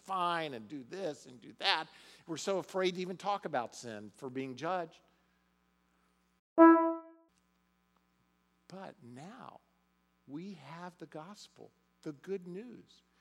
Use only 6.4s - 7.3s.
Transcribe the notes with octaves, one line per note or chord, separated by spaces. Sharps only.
E4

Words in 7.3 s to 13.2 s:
But now we have the gospel, the good news.